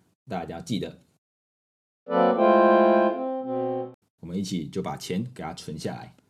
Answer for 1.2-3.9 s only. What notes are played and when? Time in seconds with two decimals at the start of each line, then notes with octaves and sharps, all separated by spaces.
2.09 F#3 A#3 C4 A4 B4 D5
2.37 G#3 A3 E4 F4 C5 G5
3.12 C4
3.42 B2 C4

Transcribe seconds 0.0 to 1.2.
大家要记得，